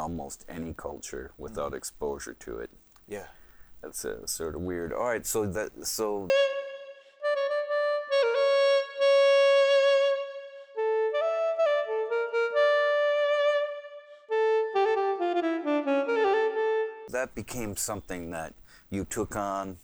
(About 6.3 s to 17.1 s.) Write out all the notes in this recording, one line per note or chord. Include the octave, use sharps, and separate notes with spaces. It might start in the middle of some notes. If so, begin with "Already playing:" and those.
Already playing: C#5
D5
C#5
D5
D5
C#5
A#4
C#5
C#5
A4
D5
E5
E5
D5
A4
A#4
A#4
D5
A4
G4
A4
G4
F4
F4
E4
D4
C#4
A#4
A4
G4
A4
A4